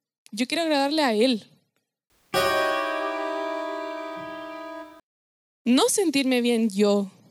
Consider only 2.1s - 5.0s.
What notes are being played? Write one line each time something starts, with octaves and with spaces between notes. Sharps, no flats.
D#4 E4 F#4 G4 C#5 D#5